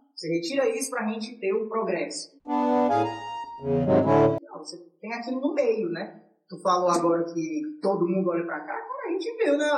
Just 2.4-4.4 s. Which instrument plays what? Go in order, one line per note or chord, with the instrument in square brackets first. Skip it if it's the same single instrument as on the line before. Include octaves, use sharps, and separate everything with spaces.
[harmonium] B3 D4
A2 G#4 F5 G#5
A#5
E2 C#3
G#2 C3 D#3 F#3 G#3
A2 D3 C#4 E4